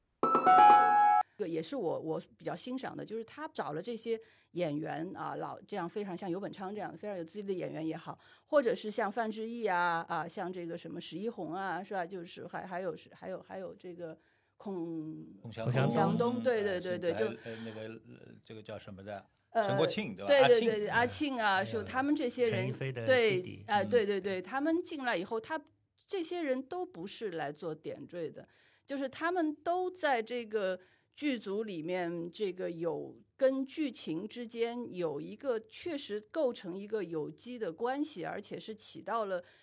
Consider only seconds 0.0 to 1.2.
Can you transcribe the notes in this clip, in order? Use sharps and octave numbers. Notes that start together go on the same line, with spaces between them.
E6
E6
F#5
G#5
E6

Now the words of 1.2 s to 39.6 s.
个也是我我比较欣赏的，就是他找了这些演员啊，老这样非常像尤本昌这样非常有资历的演员也好，或者是像范志毅啊啊，像这个什么史一红啊，是吧？就是还还有是还有还有这个孔孔祥东，对对对对，就那个这个叫什么的陈国庆对吧？对对对阿庆啊，就他们这些人对哎对对对，他们进来以后，他这些人都不是来做点缀的，就是他们都在这个。剧组里面这个有跟剧情之间有一个确实构成一个有机的关系，而且是起到了